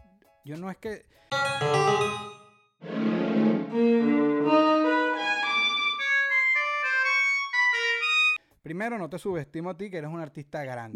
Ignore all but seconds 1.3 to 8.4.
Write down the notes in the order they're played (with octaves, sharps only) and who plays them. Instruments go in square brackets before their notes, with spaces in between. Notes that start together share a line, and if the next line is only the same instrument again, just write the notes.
[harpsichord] C#4
G#5
D3
G4
G#3
D#6
[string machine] D#3 F3 G#3 A3 C#4
[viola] A#3
D3
D#4
B4
G#5
D6
[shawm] C#5
C6
D5
C5
C#6
B5
A#4
D#6